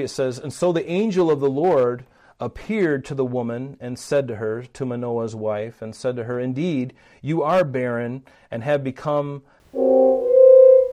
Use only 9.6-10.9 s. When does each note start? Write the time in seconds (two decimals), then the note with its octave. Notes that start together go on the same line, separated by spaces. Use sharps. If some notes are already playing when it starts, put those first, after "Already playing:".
9.75 C4 F#4 G4 A#4 C5 C#5
10.18 B4 C5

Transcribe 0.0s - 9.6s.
It says, And so the angel of the Lord appeared to the woman and said to her, to Manoah's wife, and said to her, Indeed, you are barren and have become